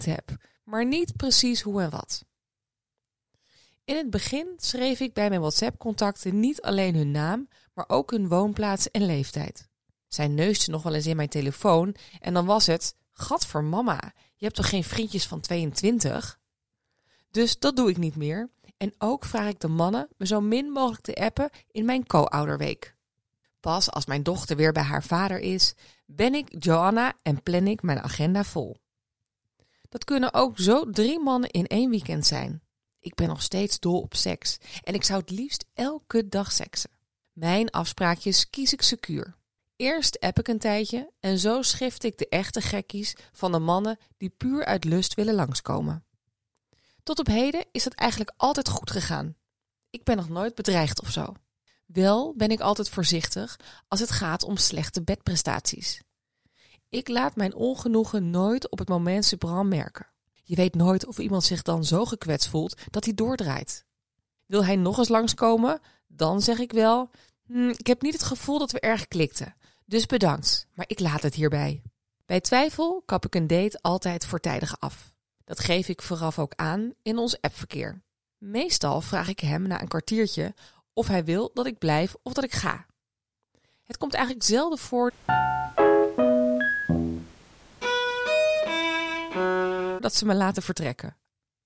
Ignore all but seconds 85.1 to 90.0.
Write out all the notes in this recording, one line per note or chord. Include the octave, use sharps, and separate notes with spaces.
C2 F#5 A5 F6
E4 G#4 C#5 E5
B3 D#5
G#6
E2
B4
D#5
E4
F#3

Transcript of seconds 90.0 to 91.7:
dat ze me laten vertrekken.